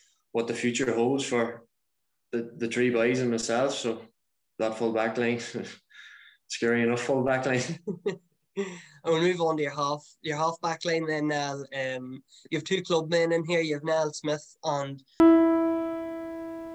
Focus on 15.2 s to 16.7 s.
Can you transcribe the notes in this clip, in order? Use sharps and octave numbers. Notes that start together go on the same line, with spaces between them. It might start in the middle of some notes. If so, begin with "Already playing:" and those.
Already playing: E4